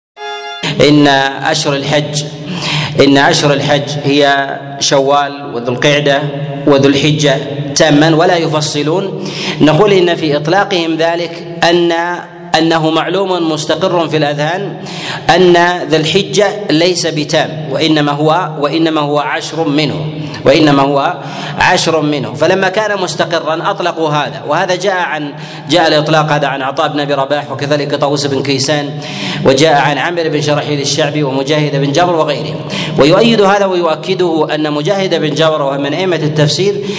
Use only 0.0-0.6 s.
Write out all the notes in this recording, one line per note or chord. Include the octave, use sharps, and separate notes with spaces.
G#4 F5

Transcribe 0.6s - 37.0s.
إن أشهر الحج إن اشهر الحج هي شوال وذو القعده وذو الحجه تاما ولا يفصلون. نقول إن في إطلاقهم ذلك أن أنه معلوم مستقر في الأذهان أن ذا الحجه ليس بتام وإنما هو وإنما هو عشر منه وإنما هو عشر منه. فلما كان مستقرا أطلقوا هذا وهذا جاء عن جاء الإطلاق هذا عن عطاء بن أبي رباح وكذلك طاووس بن كيسان وجاء عن عمرو بن شرحيل الشعبي ومجاهد بن جبر وغيرهم. ويؤيد هذا ويؤكده أن مجاهد بن جبر وهو من أئمة التفسير